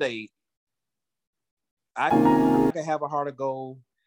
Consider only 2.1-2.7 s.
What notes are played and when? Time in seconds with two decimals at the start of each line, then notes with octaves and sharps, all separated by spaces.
2.11 C3 D#3 A#3 C#4 F4 G#5
2.25 A#5
2.54 G#4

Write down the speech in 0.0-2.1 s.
the day, I